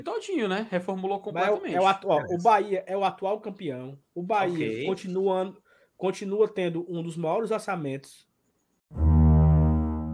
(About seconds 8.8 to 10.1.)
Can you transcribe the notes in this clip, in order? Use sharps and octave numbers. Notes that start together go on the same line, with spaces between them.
D#2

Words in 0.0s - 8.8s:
time todinho, né? Reformulou é o- completamente. é o, atual, o Bahia é o atual campeão. O Bahia Ok. continua, continua tendo um dos maiores orçamentos.